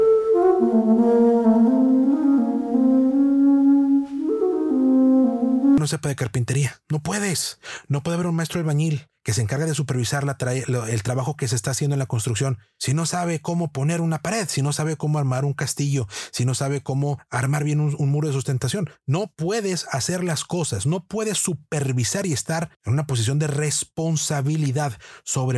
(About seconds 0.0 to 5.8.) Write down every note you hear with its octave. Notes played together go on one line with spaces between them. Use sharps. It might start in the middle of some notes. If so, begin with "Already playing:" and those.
Already playing: A4
F4
F#4
A#3
A3
A3
A#3
A3
A#3
C4
C#4
D#4
C#4
A#3
A#3
C4
C#4
D#4
A4
F#4
D#4
C4
A#3
C4
C#4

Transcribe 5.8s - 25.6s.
no sepa de carpintería. No puedes. No puede haber un maestro albañil que se encarga de supervisar el trabajo que se está haciendo en la construcción, si no sabe cómo poner una pared, si no sabe cómo armar un castillo, si no sabe cómo armar bien un, muro de sustentación, no puedes hacer las cosas, no puedes supervisar y estar en una posición de responsabilidad sobre